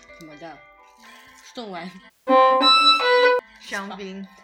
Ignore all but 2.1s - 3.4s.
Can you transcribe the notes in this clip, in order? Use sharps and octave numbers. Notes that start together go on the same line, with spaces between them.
C4
E6
B4